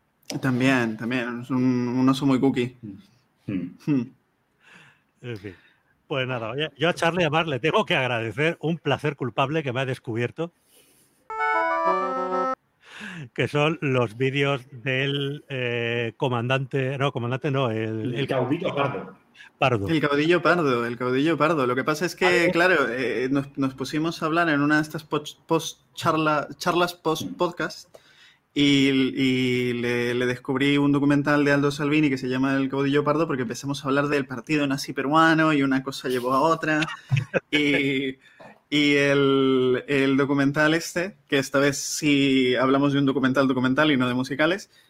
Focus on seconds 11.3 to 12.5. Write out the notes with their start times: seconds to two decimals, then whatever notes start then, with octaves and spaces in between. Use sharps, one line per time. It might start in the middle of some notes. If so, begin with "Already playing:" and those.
Already playing: A4
11.39 F#5
11.54 E4
11.70 D5
11.86 F#3
12.01 C4
12.16 F#3
12.31 C4